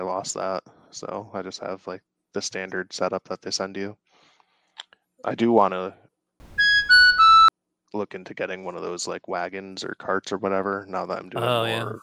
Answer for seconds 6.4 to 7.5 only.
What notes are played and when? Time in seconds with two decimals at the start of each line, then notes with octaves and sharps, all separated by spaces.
6.58 G#6
6.89 F#6
7.18 E6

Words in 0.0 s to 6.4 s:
lost that. So I just have like the standard setup that they send you. I do want to